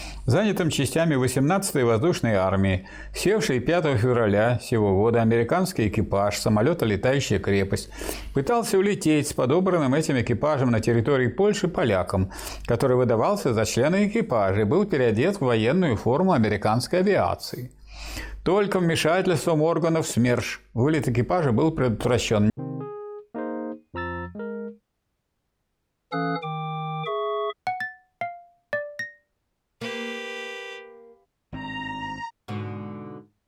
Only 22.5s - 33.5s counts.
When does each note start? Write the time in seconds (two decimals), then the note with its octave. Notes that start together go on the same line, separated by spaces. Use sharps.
22.57 C3 D#3 C4
22.80 G#4
23.34 A#3 D#4 G#4 C5
23.94 F2 F3 A#5 E6 A6
24.35 G#3 A#4
26.12 E3 C#4 A4 F5 D#6 F#6
26.43 D#3 G5 D6
27.06 G#4 E5 C#6
27.67 F#5
27.80 A6
28.21 F5
28.73 D5
28.99 A#6
29.81 A#3 G4 B4
31.52 G#1 G2 C4 A#5
32.48 G#2 B2 D3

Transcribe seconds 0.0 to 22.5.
занятом частями 18-й воздушной армии, севший 5 февраля сего года американский экипаж самолета «Летающая крепость» пытался улететь с подобранным этим экипажем на территории Польши полякам, который выдавался за члена экипажа и был переодет в военную форму американской авиации. Только вмешательством органов СМЕРШ вылет экипажа был предотвращен.